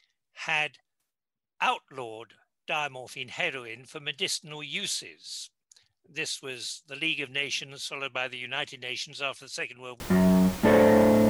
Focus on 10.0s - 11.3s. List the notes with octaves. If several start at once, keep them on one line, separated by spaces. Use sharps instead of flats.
F#2
A2 D4 A4 C5 C#5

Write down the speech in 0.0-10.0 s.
had outlawed diamorphine heroin for medicinal uses. This was the League of Nations, followed by the United Nations after the Second World